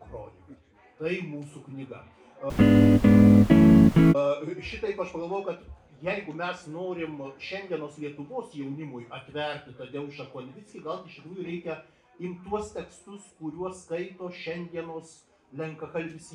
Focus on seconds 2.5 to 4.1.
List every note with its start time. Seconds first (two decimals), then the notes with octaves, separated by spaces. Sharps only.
2.59 G#2 G#3 B3 D4
3.04 G#2 G#3 B3 D4
3.50 F#2 E3 A3 C#4 E4
3.96 E3 A3 C#4 E4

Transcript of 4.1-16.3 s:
Šitaip aš pagalvoju, kad jeigu mes norim šiandienos Lietuvos jaunimui atverti Tadeušą Konvickį, gal iš tikrųjų reikia imti tuos tekstus, kuriuos skaito šiandienos lenkakalbis